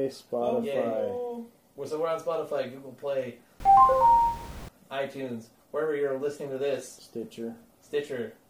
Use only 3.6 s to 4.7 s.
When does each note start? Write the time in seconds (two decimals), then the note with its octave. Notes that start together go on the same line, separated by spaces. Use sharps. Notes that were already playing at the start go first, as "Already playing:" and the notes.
3.65 G5
3.77 C6
3.89 C5
4.01 A#5